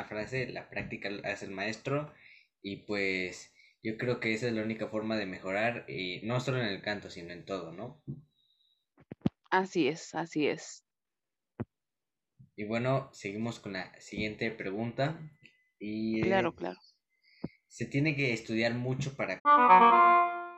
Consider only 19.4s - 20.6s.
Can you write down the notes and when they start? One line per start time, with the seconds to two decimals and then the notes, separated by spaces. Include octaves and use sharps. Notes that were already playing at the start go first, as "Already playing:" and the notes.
19.46 D4
19.57 B3
19.69 F#3
19.80 A#3
19.91 F4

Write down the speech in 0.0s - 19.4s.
frase, la práctica hace el maestro y pues yo creo que esa es la única forma de mejorar, y no solo en el canto, sino en todo, ¿no? Así es, así es. Y bueno, seguimos con la siguiente pregunta. Y, claro, claro. ¿Se tiene que estudiar mucho para